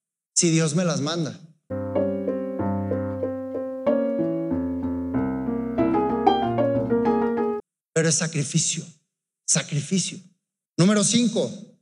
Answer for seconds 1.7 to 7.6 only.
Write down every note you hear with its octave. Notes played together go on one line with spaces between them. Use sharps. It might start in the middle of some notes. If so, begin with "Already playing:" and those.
Already playing: G2 C4
G3 C#4 C#5
C4
G2
C4
C4
C4
A#3 C#4 C#5
E3
F2
F2
C2
A#3
C2 E4 E5
G#4 G#5
A#3 G#4 G#5
G4 G5
A#2 F4 F5
C#4 C#5
C2
A#3 A#4
A#3 G#4 G#5
A#4 A#5
G#4 G#5